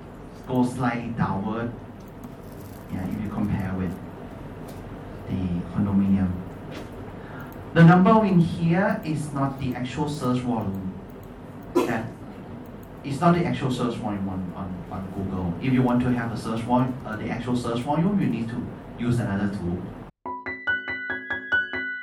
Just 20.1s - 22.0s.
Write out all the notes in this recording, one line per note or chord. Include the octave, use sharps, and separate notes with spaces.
B5
B6
F#6
B6
G#6
G#6
F#6
B6